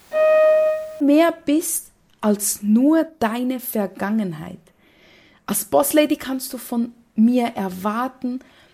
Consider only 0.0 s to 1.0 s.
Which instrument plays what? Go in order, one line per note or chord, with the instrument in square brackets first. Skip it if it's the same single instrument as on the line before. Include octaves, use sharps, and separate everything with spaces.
[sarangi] D#5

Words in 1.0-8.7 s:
mehr bist als nur deine Vergangenheit. Als Bosslady kannst du von mir erwarten,